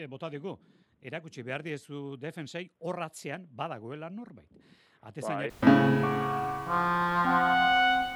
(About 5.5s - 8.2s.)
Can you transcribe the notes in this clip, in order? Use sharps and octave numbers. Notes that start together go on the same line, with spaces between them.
A2 C#3 C4
F#5 C#6 D6
F3
C4 F#5 G5